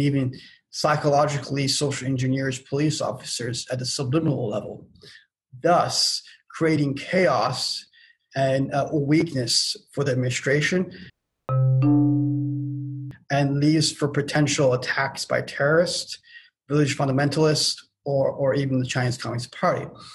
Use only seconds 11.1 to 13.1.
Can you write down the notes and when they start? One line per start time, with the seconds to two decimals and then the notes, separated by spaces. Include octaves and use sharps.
11.49 C3
11.82 D4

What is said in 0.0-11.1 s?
even psychologically social engineers, police officers at the subliminal level, thus creating chaos and uh, weakness for the administration